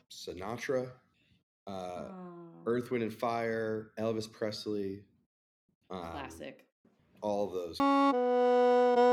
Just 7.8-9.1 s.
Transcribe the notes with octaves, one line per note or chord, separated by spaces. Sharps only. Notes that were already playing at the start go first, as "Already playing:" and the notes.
Already playing: C#4
B3
B3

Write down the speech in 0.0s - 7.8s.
Sinatra, uh, Earth, Wind and Fire, Elvis Presley, um, classic. all those